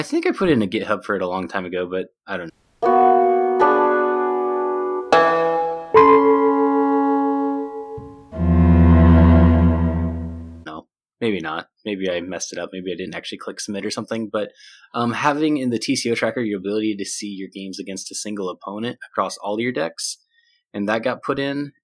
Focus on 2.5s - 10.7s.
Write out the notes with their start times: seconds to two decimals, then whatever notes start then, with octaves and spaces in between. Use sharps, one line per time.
2.82 A#3 B3 F#4
3.59 D4 G#4 B4 A5
5.12 E3
5.94 C#4 A4 B5 C6
8.36 E2 F3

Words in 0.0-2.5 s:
think I put in a GitHub for it a long time ago, but I don't